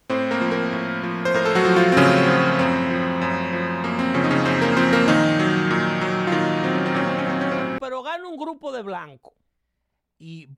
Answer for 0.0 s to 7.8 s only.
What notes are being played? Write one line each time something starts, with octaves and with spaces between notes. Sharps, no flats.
A2 C4 C5
A#3 A#4
F3
A#3 A#4
A2
F3
C5
A2 A#4
A4
F#3 F#4
F3
F3 F4
C4
A2 C#3 C#4
F3
F#2 C4
F3
F#2
F3
F#2 A#3
C4
C#3 F3 C#4
D#4
C#3 C#4
F#2 C4 C5
A#3 A#4
F3 C4 C5
A#3 A#4
A#2 D#3 D#4
F#3
A#2
F#3
F4
A#2 D#3 D#4
F#3 C4
C#4
C4
A#2 C#4
C4
C#4
F#3 C4
C#4
A2 C4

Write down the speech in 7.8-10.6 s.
pero gana un grupo de blancos. ¿Y